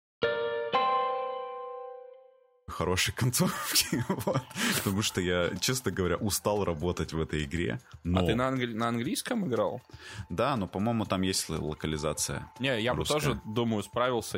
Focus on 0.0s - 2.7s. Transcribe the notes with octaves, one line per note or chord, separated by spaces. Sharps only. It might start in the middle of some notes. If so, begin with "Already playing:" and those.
A#4 D5
B4 C5 G5 C6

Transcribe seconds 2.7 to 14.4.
хорошей концовки, вот, потому что я, честно говоря, устал работать в этой игре. Но... А ты на, англи... на английском играл? Да, но, по-моему, там есть локализация. Не, я русская. бы тоже, думаю, справился.